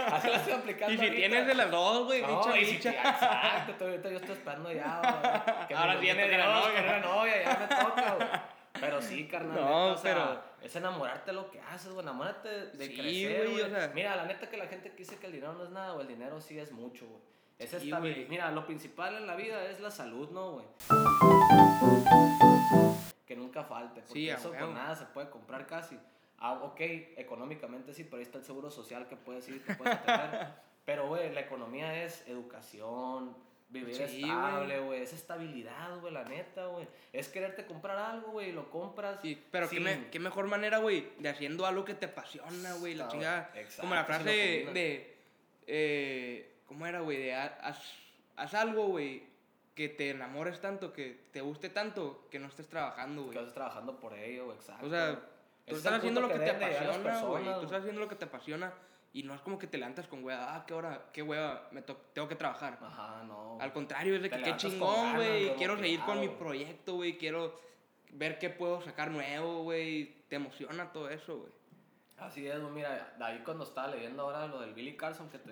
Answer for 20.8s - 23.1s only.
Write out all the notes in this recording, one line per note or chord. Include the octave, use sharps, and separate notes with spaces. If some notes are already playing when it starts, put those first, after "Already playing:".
D3 A3 D4 E6
D6
C3 E3 G3 C6
B5
A5
A2 E3 G3 D4 G5
A5
B2 G3 C4
G5
E3 B3 D4 A5
D3 F#3 B3 A5
A2 E3 G3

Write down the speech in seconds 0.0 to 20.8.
Así lo estoy aplicando Y si ahorita. tienes de las dos, güey, No, bicha, si bicha. te- exacto, tú- ahorita yo estoy esperando ya, güey. Ahora que de la novia. novia, ya me toca, güey. Pero sí, carnal. No, neta, o sea, pero- Es enamorarte de lo que haces, güey. Enamórate de Sí, crecer, güey, o sea. Mira, la neta que la gente que dice que el dinero no es nada, güey. El dinero sí es mucho, güey. Es Sí, estabilidad. Mira, lo principal en la vida es la salud, ¿no, güey?